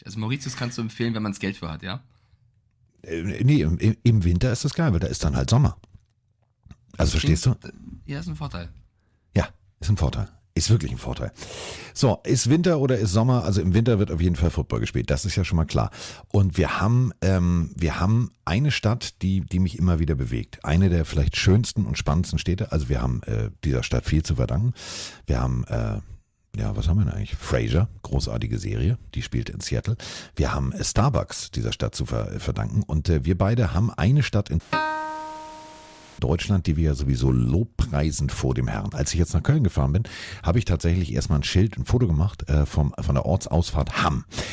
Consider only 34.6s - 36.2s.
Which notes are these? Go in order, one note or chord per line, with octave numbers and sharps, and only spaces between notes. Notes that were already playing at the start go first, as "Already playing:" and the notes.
D#4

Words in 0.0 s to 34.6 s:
Also Mauritius kannst du empfehlen, wenn man das Geld für hat, ja? Äh, Nee, im, im Winter ist das geil, weil da ist dann halt Sommer. Also verstehst du? Ja, ist ein Vorteil. Ja, ist ein Vorteil. Ist wirklich ein Vorteil. So, ist Winter oder ist Sommer? Also im Winter wird auf jeden Fall Football gespielt. Das ist ja schon mal klar. Und wir haben, ähm, wir haben eine Stadt, die, die mich immer wieder bewegt. Eine der vielleicht schönsten und spannendsten Städte. Also wir haben äh, dieser Stadt viel zu verdanken. Wir haben äh, ja, was haben wir denn eigentlich? Frasier, großartige Serie, die spielt in Seattle. Wir haben Starbucks dieser Stadt zu verdanken und äh, wir beide haben eine Stadt in